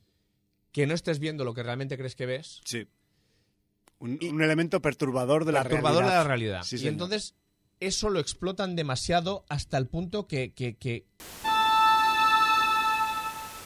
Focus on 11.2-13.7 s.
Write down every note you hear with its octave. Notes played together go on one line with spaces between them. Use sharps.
A5 E6